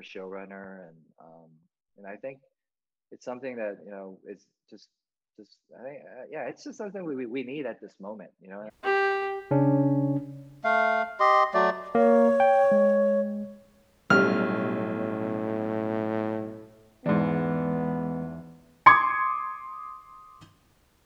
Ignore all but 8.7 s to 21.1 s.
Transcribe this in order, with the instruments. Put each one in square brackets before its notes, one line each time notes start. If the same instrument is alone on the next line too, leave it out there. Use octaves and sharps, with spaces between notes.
[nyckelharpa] G4
[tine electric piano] C#3 C#4 D4
[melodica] A3 F5
G4 D#5 C6
F#3 A3 D5
[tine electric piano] A#3 [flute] C#5
[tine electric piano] G5
G#3
[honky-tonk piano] B1 C#4 [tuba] A2 [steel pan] G3 [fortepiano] F6
[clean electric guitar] E2 [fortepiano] G#2 D4 [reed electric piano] E3 G#3 [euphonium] B3
[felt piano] C6 D6 D#6 G#6 C#7